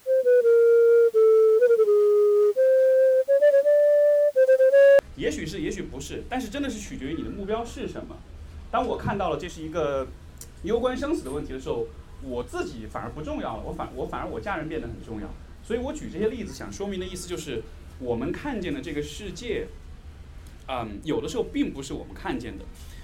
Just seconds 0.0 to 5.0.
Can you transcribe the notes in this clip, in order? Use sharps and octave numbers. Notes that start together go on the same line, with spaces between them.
C5
B4
A#4
A4
B4
A#4
A4
G#4
C5
C#5
D5
C#5
D5
C5
C5
C5
C#5